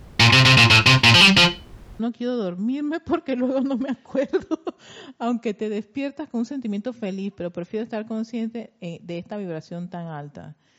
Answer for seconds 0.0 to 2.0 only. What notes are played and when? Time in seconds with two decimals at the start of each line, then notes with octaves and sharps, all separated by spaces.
0.20 A#2
0.33 C3
0.45 C3
0.58 A#2
0.71 A2
0.87 C3
1.04 A#2
1.15 F3
1.21 G3
1.38 F3